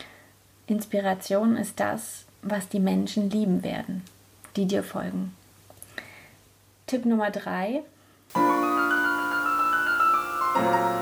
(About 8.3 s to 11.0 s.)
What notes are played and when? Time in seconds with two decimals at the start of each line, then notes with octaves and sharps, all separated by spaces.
8.35 F3 A#3 D4 B5
8.49 C#6
8.63 D#6
8.77 F6
8.90 F#6
9.04 F6
9.18 F6
9.31 F6
9.45 E6
9.59 E6
9.73 F#6
9.86 F6
10.00 E6
10.14 D6
10.41 C6
10.55 A#2 F#3 A3 C4 A#5
10.73 A#5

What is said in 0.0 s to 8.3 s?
Inspiration ist das, was die Menschen lieben werden, die dir folgen. Tipp Nummer drei: